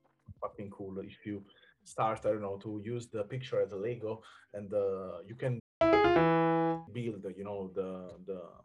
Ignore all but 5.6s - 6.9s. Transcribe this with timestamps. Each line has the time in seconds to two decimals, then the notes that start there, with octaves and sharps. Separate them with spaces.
5.81 E4
5.93 G#4
6.04 F4
6.16 E3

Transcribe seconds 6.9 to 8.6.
build you know the the